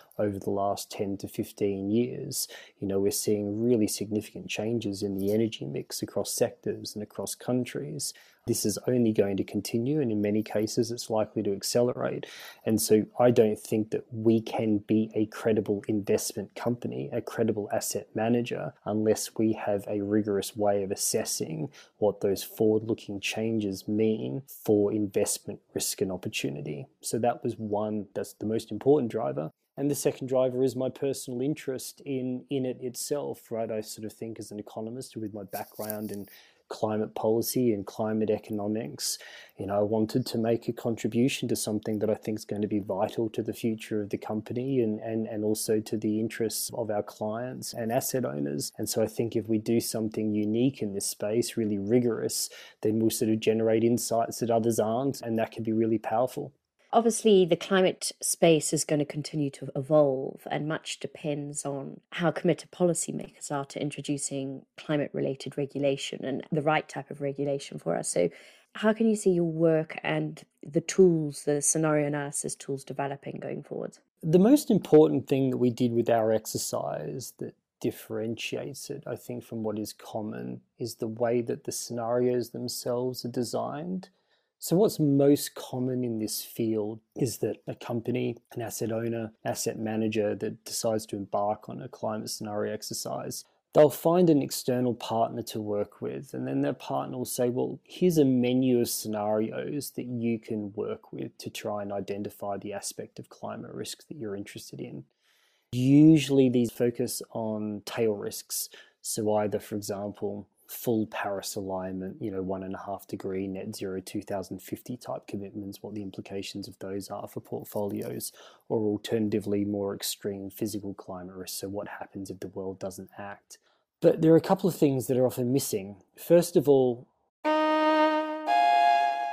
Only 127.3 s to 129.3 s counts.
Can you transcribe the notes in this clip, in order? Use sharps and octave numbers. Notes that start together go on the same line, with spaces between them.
D#4
F5 G#5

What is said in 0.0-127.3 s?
over the last 10 to 15 years. You know, we're seeing really significant changes in the energy mix across sectors and across countries. This is only going to continue, and in many cases, it's likely to accelerate. And so, I don't think that we can be a credible investment company, a credible asset manager, unless we have a rigorous way of assessing what those forward looking changes mean for investment risk and opportunity. So, that was one, that's the most important driver. And the second driver is my personal interest in in it itself, right? I sort of think as an economist with my background in climate policy and climate economics. You know, I wanted to make a contribution to something that I think is going to be vital to the future of the company and, and, and also to the interests of our clients and asset owners. And so I think if we do something unique in this space, really rigorous, then we'll sort of generate insights that others aren't, and that can be really powerful. Obviously, the climate space is going to continue to evolve, and much depends on how committed policymakers are to introducing climate related regulation and the right type of regulation for us. So, how can you see your work and the tools, the scenario analysis tools developing going forward? The most important thing that we did with our exercise that differentiates it, I think, from what is common is the way that the scenarios themselves are designed. So, what's most common in this field is that a company, an asset owner, asset manager that decides to embark on a climate scenario exercise, they'll find an external partner to work with. And then their partner will say, Well, here's a menu of scenarios that you can work with to try and identify the aspect of climate risks that you're interested in. Usually, these focus on tail risks. So, either, for example, full Paris alignment, you know, one and a half degree net zero 2050 type commitments, what the implications of those are for portfolios, or alternatively, more extreme physical climate risks. So, what happens if the world doesn't act? But there are a couple of things that are often missing. First of all,